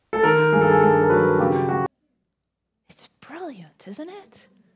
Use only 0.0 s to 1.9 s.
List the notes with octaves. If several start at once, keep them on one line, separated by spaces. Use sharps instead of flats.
A4
D#3 A#4
G2 G#4
A4
G#4
G2 A4
A#4
F#3 B4
C#3 G4
F#4